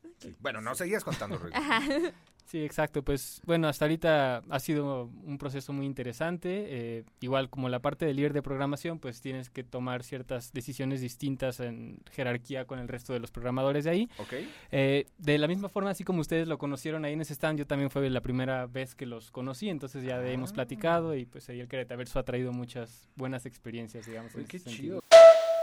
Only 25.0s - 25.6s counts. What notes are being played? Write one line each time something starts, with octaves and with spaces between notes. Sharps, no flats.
E5